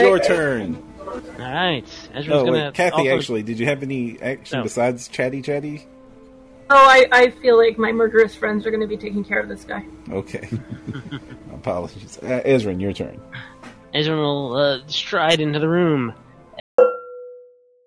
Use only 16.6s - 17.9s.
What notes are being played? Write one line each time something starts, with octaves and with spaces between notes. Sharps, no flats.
B4